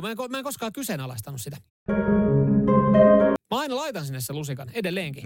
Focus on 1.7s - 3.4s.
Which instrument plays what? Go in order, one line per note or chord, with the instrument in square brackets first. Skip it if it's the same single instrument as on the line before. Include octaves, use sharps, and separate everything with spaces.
[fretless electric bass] G#3 [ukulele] A#4 C#5
[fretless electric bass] G#3
C#3
G#3
[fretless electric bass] G#3 [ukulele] C5
[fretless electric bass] G#3
[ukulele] C5 D#5
[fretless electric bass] C#4
[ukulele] A#4 C#5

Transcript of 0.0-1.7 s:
Mä en, mä en koskaan kyseenalaistanut sitä.